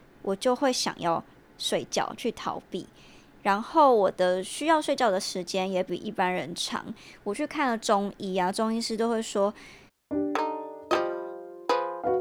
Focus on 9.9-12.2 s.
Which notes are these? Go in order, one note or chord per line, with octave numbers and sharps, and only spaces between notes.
D4 G4
D3 D#4
F3 G3 F4 D#5
F3 G#4 B4
F#4 B4 F5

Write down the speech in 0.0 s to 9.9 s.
我就会想要睡觉去逃避。然后我的需要睡觉的时间也比一般人长。我去看了中医啊，中医师都会说